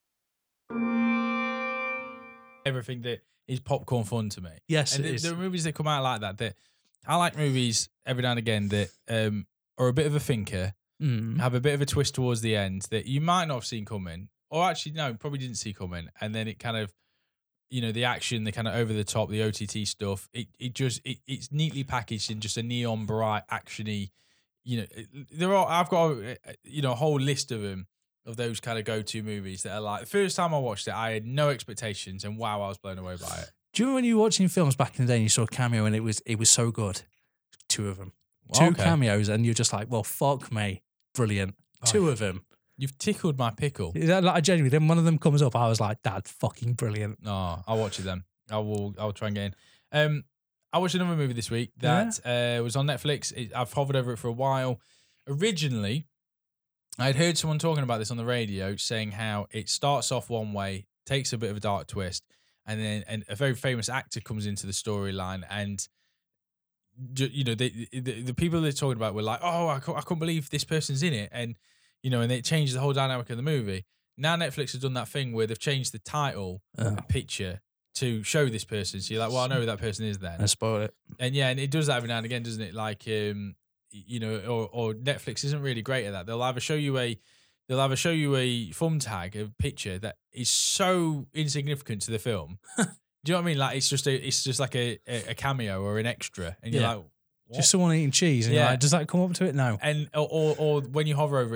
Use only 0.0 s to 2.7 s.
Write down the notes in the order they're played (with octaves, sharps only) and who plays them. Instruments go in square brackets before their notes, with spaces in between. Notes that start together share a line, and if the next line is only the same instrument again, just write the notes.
[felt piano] A#3 [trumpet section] C4 D6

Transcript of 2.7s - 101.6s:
everything that is popcorn fun to me. yes, and it the, is. there are movies that come out like that. That I like movies every now and again that um, are a bit of a thinker, Mm. have a bit of a twist towards the end that you might not have seen coming, or actually no, probably didn't see coming, and then it kind of, you know, the action, the kind of over the top, the OTT stuff. It it just it, it's neatly packaged in just a neon bright actiony. You know, there are I've got a, you know a whole list of them of those kind of go to movies that are like the first time I watched it, I had no expectations, and wow, I was blown away by it. Do you remember when you were watching films back in the day and you saw a cameo and it was it was so good? Two of them, two Okay. cameos, and you're just like, well, fuck me, brilliant. Oh, Two of them. You've tickled my pickle. Like, I genuinely, then one of them comes up, I was like, Dad, fucking brilliant. No, I'll watch it then. I will. I'll try and get in. Um, I watched another movie this week that uh, was on Netflix. It, I've hovered over it for a while. Originally, I'd heard someone talking about this on the radio, saying how it starts off one way, takes a bit of a dark twist, and then and a very famous actor comes into the storyline, and ju- you know the, the the people they're talking about were like, oh, I I couldn't believe this person's in it, and you know, and it changed the whole dynamic of the movie. Now Netflix has done that thing where they've changed the title Oh. a picture to show this person. So you're like, well, I know who that person is then. I spoiled it. And yeah, and it does that every now and again, doesn't it? Like, um, you know, or, or Netflix isn't really great at that. They'll either show you a, they'll either show you a thumb tag, a picture that is so insignificant to the film. Do you know what I mean? Like, it's just a, it's just like a, a, a cameo or an extra, and you're Yeah. like, what? Just someone eating cheese, and Yeah. like, does that come up to it? No. and or, or or when you hover over